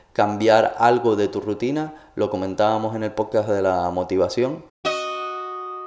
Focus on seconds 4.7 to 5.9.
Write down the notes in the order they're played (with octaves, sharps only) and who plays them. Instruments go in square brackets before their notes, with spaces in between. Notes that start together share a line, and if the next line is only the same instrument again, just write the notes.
[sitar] F#4 D#5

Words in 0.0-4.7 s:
cambiar algo de tu rutina. Lo comentábamos en el podcast de la motivación.